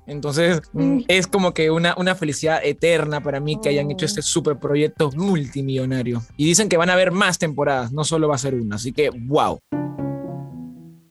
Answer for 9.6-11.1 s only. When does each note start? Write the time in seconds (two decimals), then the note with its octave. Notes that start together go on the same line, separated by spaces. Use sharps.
9.72 C#3 F3 D4
9.98 C#2 C#4
10.24 C#3 F3
10.50 E2
10.76 E3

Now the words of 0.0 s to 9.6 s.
Entonces, mm, es como que una, una felicidad eterna para mí que hayan hecho este super proyecto multimillonario. Y dicen que van a haber más temporadas, no solo va a ser una. Así que, wow.